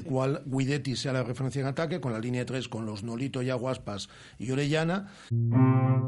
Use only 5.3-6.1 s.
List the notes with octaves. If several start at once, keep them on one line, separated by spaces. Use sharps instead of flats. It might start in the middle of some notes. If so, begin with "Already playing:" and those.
Already playing: A#2
C3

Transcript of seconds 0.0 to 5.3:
cual Guidetti sea la referencia en ataque con la línea de tres con los Nolito, Yaguaspas y Orellana,